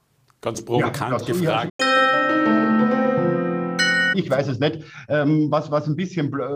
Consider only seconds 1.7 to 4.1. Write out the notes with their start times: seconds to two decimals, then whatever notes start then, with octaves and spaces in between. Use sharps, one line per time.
1.79 C4 E6 G6 A#6 D#7 G7
1.96 C4
2.13 D4
2.29 D#4
2.46 A3
2.63 A3
2.79 B3
2.91 C4
3.04 B3
3.17 F3
3.79 F#6 A#6 C#7 F#7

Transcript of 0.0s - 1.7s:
Ganz provokant ja, gefragt.